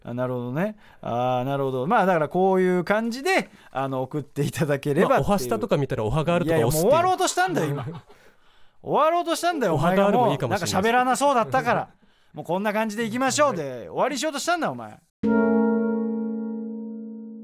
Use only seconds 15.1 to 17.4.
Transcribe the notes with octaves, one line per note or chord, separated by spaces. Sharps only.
A3 C#4 A#4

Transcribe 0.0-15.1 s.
あなるほどね。あなるほど。まあだからこういう感じであの送っていただければまあ、おはスタとか見たらおはがあるいやいやもうとか押すって。いう終わろうとしたんだよ今。終わろうとしたんだよお前があるもうもいいかもなんかしれない。喋らなそうだったから。もうこんな感じでいきましょうで終わりしようとしたんだよお前。